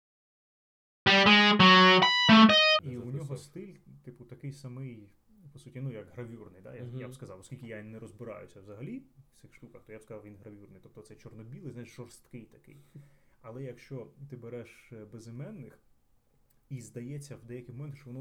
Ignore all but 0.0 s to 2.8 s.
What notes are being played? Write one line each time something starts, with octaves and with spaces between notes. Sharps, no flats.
G3
G#3
F#3
B5
A3
D#5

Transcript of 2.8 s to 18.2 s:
де і у нього стиль, типу, такий самий, по суті, ну як гравюрний. Да? Я, Мгм. я б сказав, оскільки я не розбираюся взагалі в цих штуках, то я б сказав, він гравюрний. Тобто це чорно-білий, знаєш, жорсткий такий. Але якщо ти береш е, безіменних, і здається в деякий момент, що воно